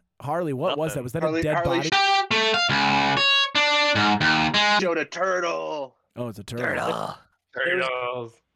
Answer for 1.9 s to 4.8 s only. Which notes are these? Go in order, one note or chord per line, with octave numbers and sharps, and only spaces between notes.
G4
A3
F5
C#2
C#5
D4
G#2
D#2
G#3